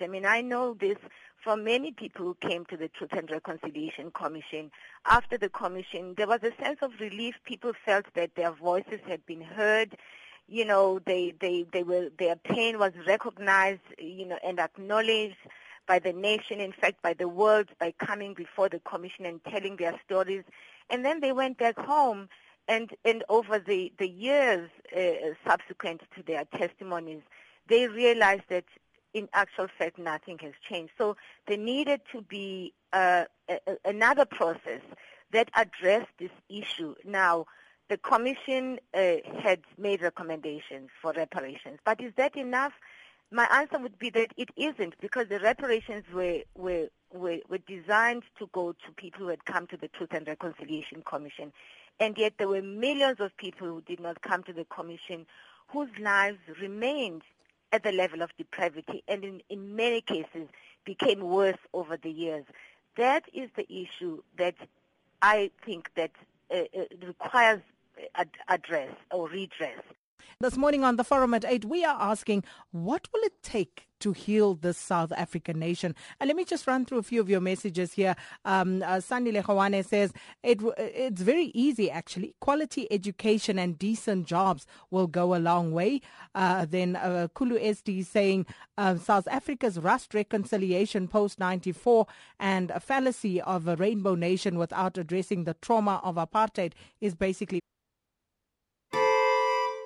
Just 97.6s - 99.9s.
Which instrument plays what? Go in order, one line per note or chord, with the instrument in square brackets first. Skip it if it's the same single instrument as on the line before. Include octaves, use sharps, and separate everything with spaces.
[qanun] A4 [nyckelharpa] C5 [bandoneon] B5 D6